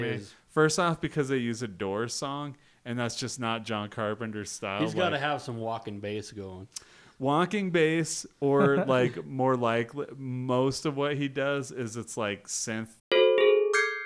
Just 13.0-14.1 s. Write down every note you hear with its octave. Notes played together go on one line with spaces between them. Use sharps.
F#4 A4 C5
G#4 A4
D6 F6 G6 G#6 C7 C#7